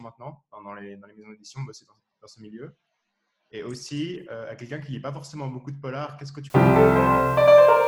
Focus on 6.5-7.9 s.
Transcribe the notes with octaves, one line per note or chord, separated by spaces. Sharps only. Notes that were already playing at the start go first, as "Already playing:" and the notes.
C2 C3 F3 G4
A4
C5
D5
D5
C5
A#4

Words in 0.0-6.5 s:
maintenant, dans les, dans les maisons d'édition, bosser dans, ce milieu? Et aussi, euh, à quelqu'un qui lit pas forcément beaucoup de polar, qu'est-ce que tu